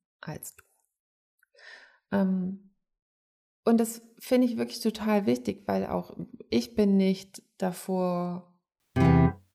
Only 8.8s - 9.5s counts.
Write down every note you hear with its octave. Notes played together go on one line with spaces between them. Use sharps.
E2 C3 E3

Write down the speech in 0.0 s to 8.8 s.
als du. Ähm, und das finde ich wirklich total wichtig, weil auch ich bin nicht davor